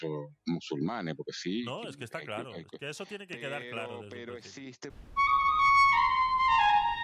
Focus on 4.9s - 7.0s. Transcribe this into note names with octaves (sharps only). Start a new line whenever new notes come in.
C#6
D#6
C#6
D#6
C#6
A#5
C6
C6
A#5
G#5
A#5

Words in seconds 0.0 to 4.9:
oh, musulmanes, porque sí. No, es que está hay- claro. hay- Es que eso tiene que quedar claro. pero existe